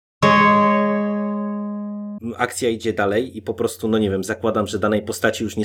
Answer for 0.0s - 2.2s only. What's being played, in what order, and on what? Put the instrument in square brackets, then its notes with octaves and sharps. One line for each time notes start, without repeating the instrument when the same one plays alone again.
[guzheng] G#3 C#5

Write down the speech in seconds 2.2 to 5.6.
akcja idzie dalej i po prostu, no nie wiem, zakładam, że danej postaci już nie